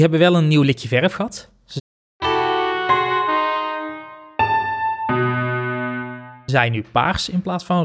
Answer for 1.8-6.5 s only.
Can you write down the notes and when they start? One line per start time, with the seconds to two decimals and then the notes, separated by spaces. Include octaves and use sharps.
2.22 E4 F#4 G4 A4
2.89 G#4 C6
3.28 D#4
4.39 A5
5.09 B2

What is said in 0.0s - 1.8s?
hebben wel een nieuw likje verf gehad. Ze